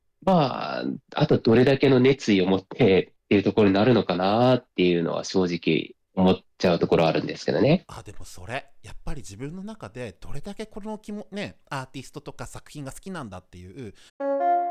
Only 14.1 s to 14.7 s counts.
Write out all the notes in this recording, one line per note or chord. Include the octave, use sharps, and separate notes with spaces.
C#4
F4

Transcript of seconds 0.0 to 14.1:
まあ、あとどれだけの熱意を持ってっていうところになるのかなっていうのは正直思っちゃうところあるんですけどね。あ、でもそれ、やっぱり自分の中でどれだけこの気も、ね、アーティストとか作品が好きなんだっていう、